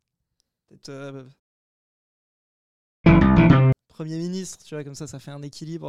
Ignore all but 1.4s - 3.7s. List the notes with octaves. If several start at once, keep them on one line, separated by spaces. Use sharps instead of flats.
F#1 E3
C2
A#1 E3
C3 C4